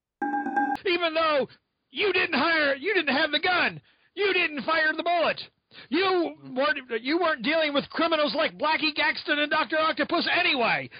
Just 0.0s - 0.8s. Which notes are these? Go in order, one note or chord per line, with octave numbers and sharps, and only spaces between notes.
D4
D4
C#4
D4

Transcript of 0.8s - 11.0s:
Even though you didn't hire, you didn't have the gun. You didn't fire the bullet. You weren't you weren't dealing with criminals like Blackie Gaxton and Doctor Octopus anyway.